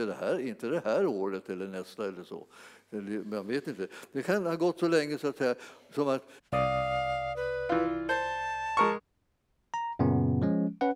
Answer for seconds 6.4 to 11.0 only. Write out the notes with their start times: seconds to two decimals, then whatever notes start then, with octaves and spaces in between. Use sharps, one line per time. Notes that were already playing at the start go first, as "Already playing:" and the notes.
6.52 C2 D5 F5 D#6
7.36 B4
7.69 E3 F4
8.09 C5 A5
8.77 G#3 A#4 C#6
9.74 A#5
9.99 F#2 A#2 C#3 B3
10.42 F3 G#3 C#4
10.81 C#4 B4 F#5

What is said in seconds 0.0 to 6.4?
det här, inte det här året eller nästa eller så. Man vet inte. Det kan ha gått så länge så att säga, som att